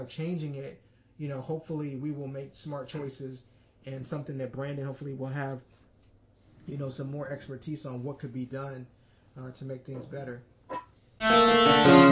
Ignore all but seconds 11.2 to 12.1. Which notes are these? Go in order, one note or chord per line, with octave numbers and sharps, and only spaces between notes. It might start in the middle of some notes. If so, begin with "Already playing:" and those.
Already playing: A3
A#3
A#3
D3
C#3 F3